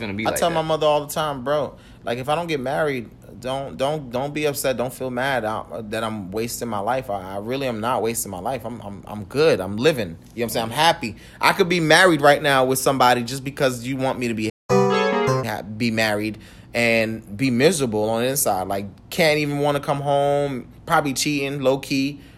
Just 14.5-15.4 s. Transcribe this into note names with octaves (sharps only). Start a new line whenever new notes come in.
C3 G3 B3
G#4 A4 C#5
A#3 G#4
C3 C5